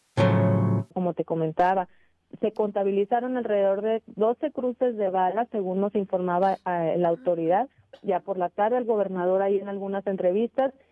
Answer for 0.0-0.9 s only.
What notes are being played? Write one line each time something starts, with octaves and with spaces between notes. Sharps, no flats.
A2 C#3 F3 F#3 A3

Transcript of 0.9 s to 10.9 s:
como te comentaba. Se contabilizaron alrededor de 12 cruces de balas según nos informaba eh, la autoridad. Ya por la tarde el gobernador ahí en algunas entrevistas